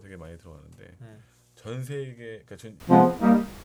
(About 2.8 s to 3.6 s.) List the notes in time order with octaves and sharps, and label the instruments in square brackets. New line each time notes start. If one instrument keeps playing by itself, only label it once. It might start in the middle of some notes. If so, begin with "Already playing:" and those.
[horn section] C3 F3 G#3 B3
G3 A#3 D#4